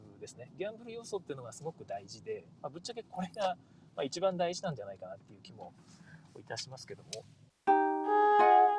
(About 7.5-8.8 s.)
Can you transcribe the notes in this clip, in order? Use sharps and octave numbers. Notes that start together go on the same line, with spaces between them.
D#4 G4
G#4
F4 D#5 F#5